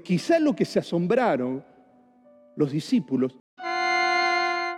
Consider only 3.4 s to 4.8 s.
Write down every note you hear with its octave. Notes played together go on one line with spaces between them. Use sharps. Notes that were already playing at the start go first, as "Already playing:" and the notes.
F4 F#5 C7